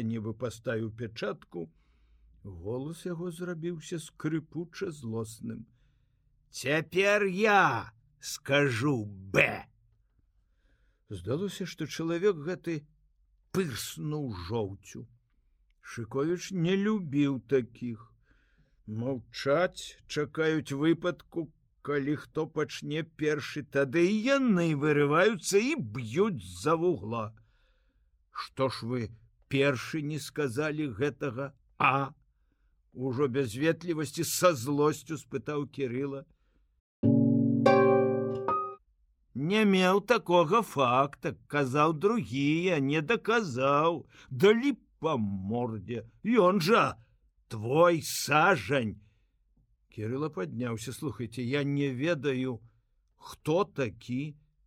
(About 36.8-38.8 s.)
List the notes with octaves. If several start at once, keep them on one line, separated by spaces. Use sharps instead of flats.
A#2 C#3
G4 C5 C#5
D#6